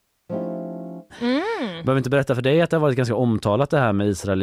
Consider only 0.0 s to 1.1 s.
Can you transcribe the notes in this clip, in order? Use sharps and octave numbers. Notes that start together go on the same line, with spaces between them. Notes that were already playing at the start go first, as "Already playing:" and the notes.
F3 A3 C#4 D#4 E4 G4